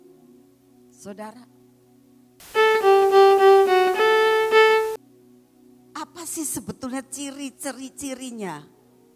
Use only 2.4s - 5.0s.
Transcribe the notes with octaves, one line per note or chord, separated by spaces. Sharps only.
A4
G4
G4
G4
F#4
A4
A4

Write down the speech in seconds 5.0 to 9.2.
apa sih sebetulnya ciri-ciri-cirinya